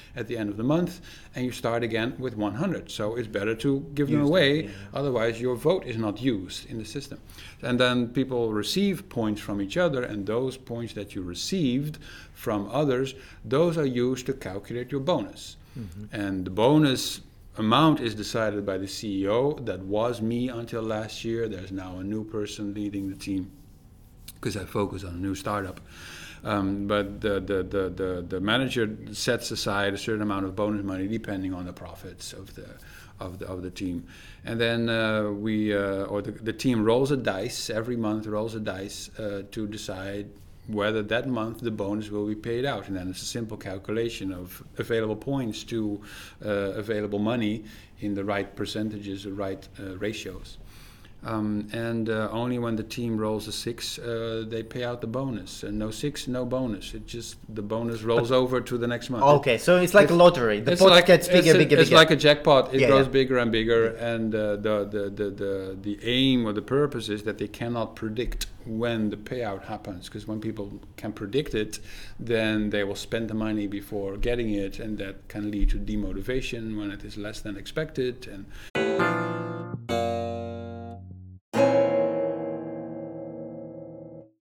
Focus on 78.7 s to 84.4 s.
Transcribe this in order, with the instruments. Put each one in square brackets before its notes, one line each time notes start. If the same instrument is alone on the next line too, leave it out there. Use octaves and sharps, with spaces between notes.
[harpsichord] D#2 A2 [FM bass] A3 [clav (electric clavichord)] B4 C#5
[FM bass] A#2 [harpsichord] E3 [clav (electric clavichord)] F3 D4 F4
[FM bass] F#2 [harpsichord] A#2 A#3 [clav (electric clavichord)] F#5
[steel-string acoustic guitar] D#2 A#2 E3 C4 C#5 G#5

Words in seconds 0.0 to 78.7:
at the end of the month, and you start again with 100. So it's better to give use them away, them, yeah. otherwise, your vote is not used in the system. And then people receive points from each other, and those points that you received from others, those are used to calculate your bonus. Mm-hmm. And the bonus amount is decided by the CEO. That was me until last year. There's now a new person leading the team because I focus on a new startup. Um, but the, the, the, the, the manager sets aside a certain amount of bonus money depending on the profits of the of the, of the team. And then uh, we, uh, or the, the team rolls a dice, every month rolls a dice uh, to decide whether that month the bonus will be paid out. And then it's a simple calculation of available points to uh, available money in the right percentages, the right uh, ratios. Um, and uh, only when the team rolls a six, uh, they pay out the bonus. And no six, no bonus. It just the bonus rolls but, over to the next month. Okay, so it's like it's, a lottery. The pot like, gets bigger, it's bigger, It's bigger. like a jackpot. It yeah, grows yeah. bigger and bigger. And uh, the, the, the, the the aim or the purpose is that they cannot predict when the payout happens. Because when people can predict it, then they will spend the money before getting it, and that can lead to demotivation when it is less than expected. And